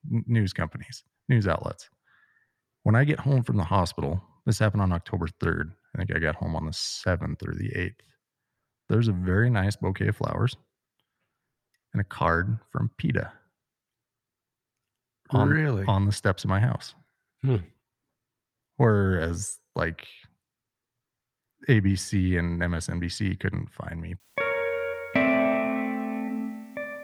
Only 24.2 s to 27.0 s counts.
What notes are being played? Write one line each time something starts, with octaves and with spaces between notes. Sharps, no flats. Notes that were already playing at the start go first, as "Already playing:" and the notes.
A#4 C#5
A3 C4 D5 E5
D5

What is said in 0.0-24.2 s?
news companies, news outlets. When I get home from the hospital, this happened on October 3rd. I think I got home on the 7th or the 8th. There's a very nice bouquet of flowers and a card from PETA on, really? on the steps of my house. Hmm. Whereas, like, ABC and MSNBC couldn't find me.